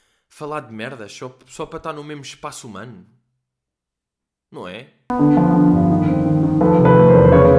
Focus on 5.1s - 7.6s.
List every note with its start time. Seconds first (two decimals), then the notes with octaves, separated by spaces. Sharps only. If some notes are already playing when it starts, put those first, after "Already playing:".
Already playing: B3
5.19 D3
5.37 F3
5.54 D3
5.73 G2
5.90 D#3
6.08 C4
6.26 D#3
6.43 D#3
6.61 F3 A4 B4
6.79 C3
6.85 A4 B4
6.96 A3
7.09 A#4 C5
7.14 E2
7.25 C5
7.32 C#3 B4 C#5